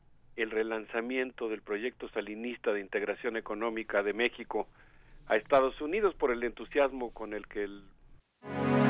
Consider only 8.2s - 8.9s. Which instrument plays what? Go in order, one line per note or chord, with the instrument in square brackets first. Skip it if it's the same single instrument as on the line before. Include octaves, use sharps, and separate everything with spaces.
[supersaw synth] F#2 C#3 G#3 B3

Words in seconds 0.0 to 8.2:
el relanzamiento del proyecto salinista de integración económica de México a Estados Unidos por el entusiasmo con el que el